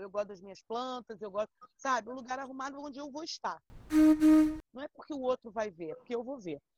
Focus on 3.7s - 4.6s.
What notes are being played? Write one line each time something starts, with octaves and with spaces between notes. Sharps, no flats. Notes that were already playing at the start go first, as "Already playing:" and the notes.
D#4
D#4